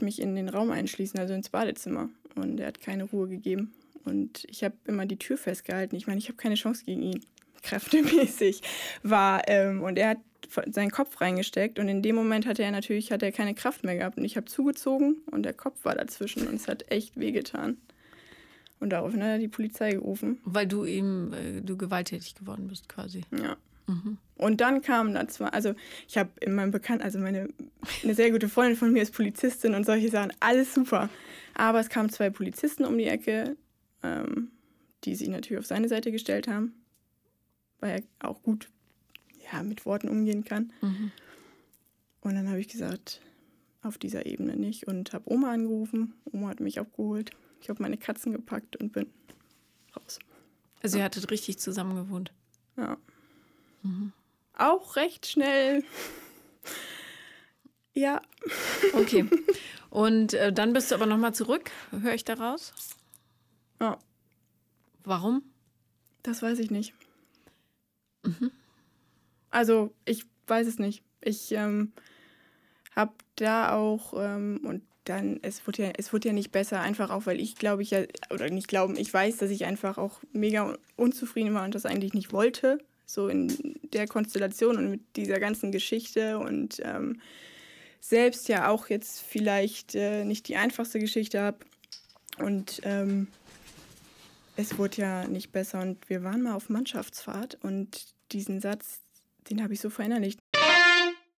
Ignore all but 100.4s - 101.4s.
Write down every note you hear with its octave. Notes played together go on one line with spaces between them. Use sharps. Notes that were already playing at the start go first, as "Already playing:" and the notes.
D5
D#4
F4